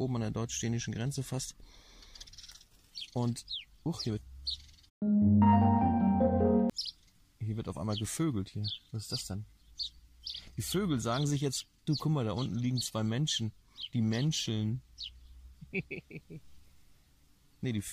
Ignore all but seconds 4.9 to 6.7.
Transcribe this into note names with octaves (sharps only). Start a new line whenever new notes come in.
G#3
G2
A#3 A#5
F5
A#3 G5
F2 G5
G3
A#3 C5
A#3 G#4